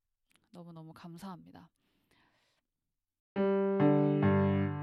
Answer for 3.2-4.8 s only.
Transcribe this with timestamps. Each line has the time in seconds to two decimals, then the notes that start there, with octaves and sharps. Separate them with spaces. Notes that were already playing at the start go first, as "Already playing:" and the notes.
3.36 G3
3.80 D3
4.22 G2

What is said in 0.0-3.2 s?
너무너무 감사합니다.